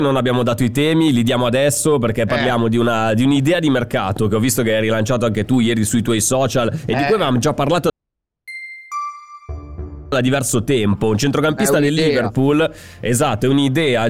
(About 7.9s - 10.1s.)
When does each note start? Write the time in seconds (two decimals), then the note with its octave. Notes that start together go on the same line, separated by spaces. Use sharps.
8.48 C7
8.92 D6
9.49 D2
9.78 D2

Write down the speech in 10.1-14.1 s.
da diverso tempo. Un centrocampista del. Liverpool, esatto, è un'idea.